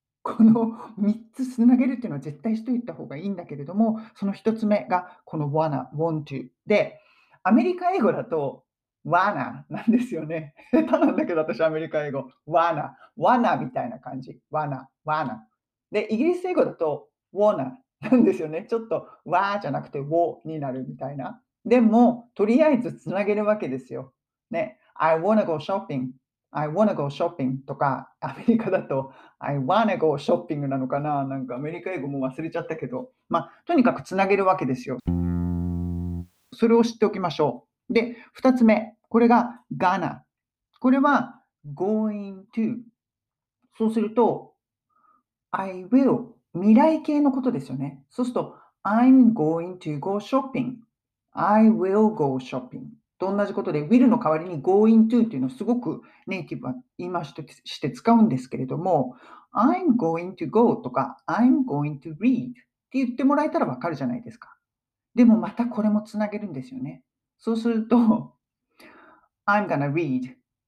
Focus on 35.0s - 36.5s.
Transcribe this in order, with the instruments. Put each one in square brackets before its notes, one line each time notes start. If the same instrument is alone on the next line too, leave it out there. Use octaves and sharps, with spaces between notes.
[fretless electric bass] F2